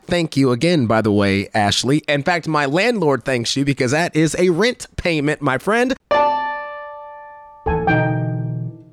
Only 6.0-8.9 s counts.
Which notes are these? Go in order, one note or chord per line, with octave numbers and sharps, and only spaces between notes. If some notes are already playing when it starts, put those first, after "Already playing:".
D5 A5
D1 D#2 E3 A4 G#5
B2 D3 E3 D#4 G5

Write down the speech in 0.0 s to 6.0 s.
Thank you again, by the way, Ashley. In fact, my landlord thanks you because that is a rent payment, my friend.